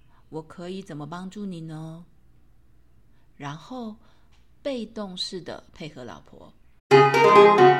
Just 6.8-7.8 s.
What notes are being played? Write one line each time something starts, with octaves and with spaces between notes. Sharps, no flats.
C#3 G#4
A#4
F3 G#3
G#4
C#3 F#4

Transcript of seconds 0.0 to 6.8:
我可以怎么帮助你呢？然后被动式的配合老婆，